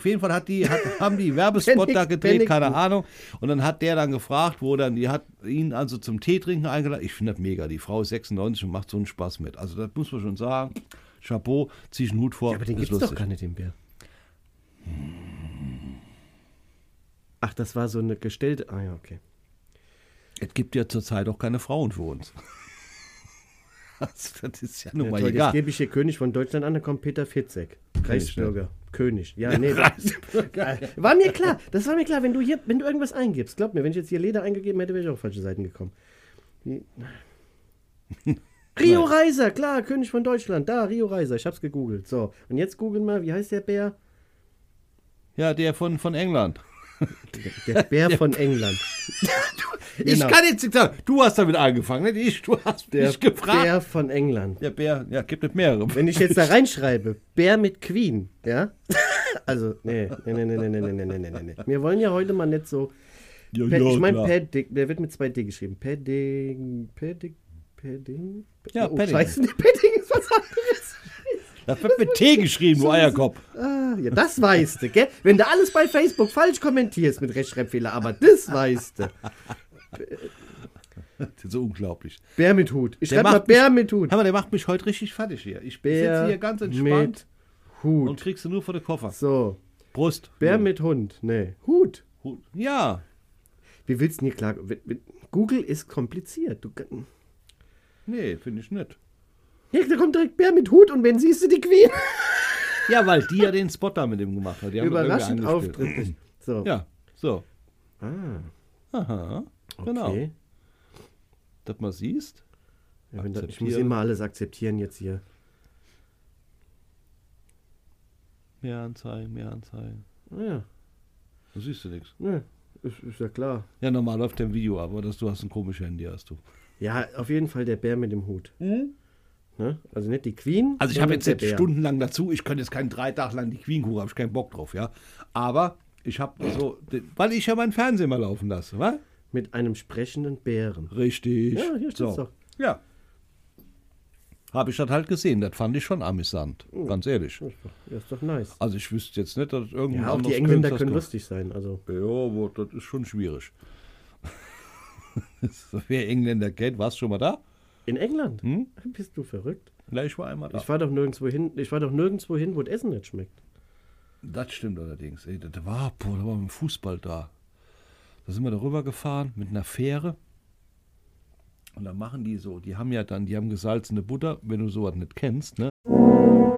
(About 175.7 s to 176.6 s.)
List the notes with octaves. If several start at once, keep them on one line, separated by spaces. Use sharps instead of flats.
C2 A#3 B3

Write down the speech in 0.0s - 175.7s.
Auf jeden Fall hat die, hat, haben die Werbespot da gedreht, keine. Ahnung. Und dann hat der dann gefragt, wo dann, die hat ihn also zum Tee trinken eingeladen. Ich finde das mega. Die Frau ist 96 und macht so einen Spaß mit. Also das muss man schon sagen. Chapeau, zieh ich einen Hut vor. Ja, aber den ist gibt's doch gar nicht, den Bär. Ach, das war so eine gestellte. Ah ja, okay. Es gibt ja zurzeit auch keine Frauen für uns. Also, das ist ja nun Ja, mal toll, jetzt egal. gebe ich hier König von Deutschland an, dann kommt Peter Fitzek. Reichsbürger. König. Ja, nee. das- war mir klar. Das war mir klar, wenn du hier, wenn du irgendwas eingibst. Glaub mir, wenn ich jetzt hier Leder eingegeben hätte, wäre ich auch auf falsche Seiten gekommen. Rio Reiser, klar, König von Deutschland. Da, Rio Reiser. Ich hab's gegoogelt. So. Und jetzt googeln mal, wie heißt der Bär? Ja, der von, von England. Der Bär von England. Ich Genau. kann jetzt nicht sagen, du hast damit angefangen, nicht ich. Du hast Der mich gefragt. Bär von England. Der Bär, ja, gibt es mehrere. Wenn ich jetzt da reinschreibe, Bär mit Queen, ja? Also, nee, nee, nee, nee, nee, nee, nee, nee, nee, nee, nee. Wir wollen ja heute mal nicht so. Ja, Pad, ich meine. Padding, der wird mit zwei D geschrieben. Padding, Padding, Padding. Ja, oh, Padding. Scheiße, nee, Padding ist was anderes. Das wird mit T geschrieben, du Eierkopf. Ah, ja, das weißt du, gell? Wenn du alles bei Facebook falsch kommentierst mit Rechtschreibfehler, aber das weißt du. Das ist so unglaublich. Bär mit Hut. Ich schreibe mal macht mich- Bär mit Hut. Hör mal, der macht mich heute richtig fertig hier. Ich Bär sitze hier ganz entspannt Hut. und kriegst du nur vor den Koffer. So, Brust. Bär Ja. mit Hund. Nee, Hut. Hut. Ja. Wie willst du denn hier klar? Google ist kompliziert. Du, Nee, finde ich nicht. Hier, da kommt direkt Bär mit Hut und wenn siehst du die Queen. Ja, weil die ja den Spot da mit dem gemacht hat. Die Überraschend irgendwie angespielt. auftritt. So. Ja, so. Ah, Aha. Genau. okay. Dass man siehst. Ja, das, ich muss immer alles akzeptieren jetzt hier. Mehr Anzeigen, mehr Anzeigen. Ah, ja, Da siehst du nichts. ne, ist, ist ja klar. Ja, normal läuft der Video, aber dass du hast ein komisches Handy, hast du. Ja, auf jeden Fall der Bär mit dem Hut. Ne? Also nicht die Queen. Also ich habe jetzt Bär. stundenlang dazu, ich könnte jetzt keinen drei Tage lang die Queen gucken, habe ich keinen Bock drauf, ja. Aber ich habe so, weil ich ja meinen Fernseher mal laufen lasse, wa? Mit einem sprechenden Bären. Richtig. Ja, hier steht's doch. Ja. Habe ich das halt gesehen, das fand ich schon amüsant, Oh. ganz ehrlich. Das ist doch, das ist doch nice. Also ich wüsste jetzt nicht, dass irgendein Ja, auch die Engländer können lustig sein. Also, Ja, aber das ist schon schwierig. Wer Engländer kennt, warst du schon mal da? In England? Hm? Bist du verrückt? Ja, ich war einmal da. Ich war doch nirgendwo hin, ich war doch nirgendwo hin, wo das Essen nicht schmeckt. Das stimmt allerdings. Ey, das war, boah, da war mit dem Fußball da. Da sind wir darüber gefahren mit einer Fähre. Und dann machen die so, die haben ja dann, die haben gesalzene Butter, wenn du sowas nicht kennst, ne?